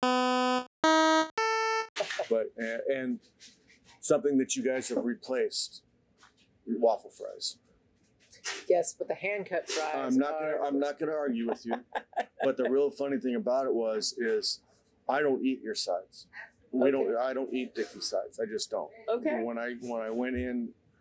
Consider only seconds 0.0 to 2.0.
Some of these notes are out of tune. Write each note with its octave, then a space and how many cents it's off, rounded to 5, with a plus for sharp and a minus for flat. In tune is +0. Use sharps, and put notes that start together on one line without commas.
B3 +35
D#4 +35
A4 +20